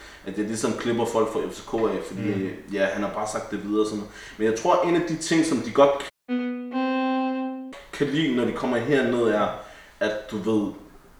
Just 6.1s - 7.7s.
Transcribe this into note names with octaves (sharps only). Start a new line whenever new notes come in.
B3
C4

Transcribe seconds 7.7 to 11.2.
kan lide, når de kommer herned, er, at du ved,